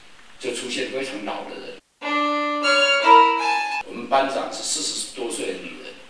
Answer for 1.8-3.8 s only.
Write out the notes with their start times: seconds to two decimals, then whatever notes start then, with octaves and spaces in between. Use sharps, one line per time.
2.02 D4
2.63 C#5 F6
3.02 E4 A#4
3.38 G#5 A5